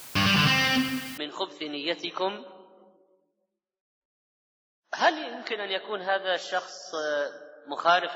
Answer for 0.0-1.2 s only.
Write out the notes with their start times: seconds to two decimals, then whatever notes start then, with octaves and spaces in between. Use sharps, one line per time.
0.16 G2
0.26 G3
0.36 D3
0.47 C4